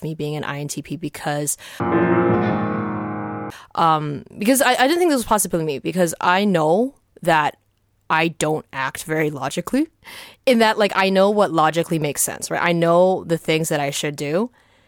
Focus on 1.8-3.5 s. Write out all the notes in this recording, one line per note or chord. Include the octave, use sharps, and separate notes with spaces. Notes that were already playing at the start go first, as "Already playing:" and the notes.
Already playing: F#2 A#2 F3
F3
A#2
G#2
D#3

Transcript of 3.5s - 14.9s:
um because i, I didn't think this was possibly me because i know that i don't act very logically in that like i know what logically makes sense right? I know the things that i should do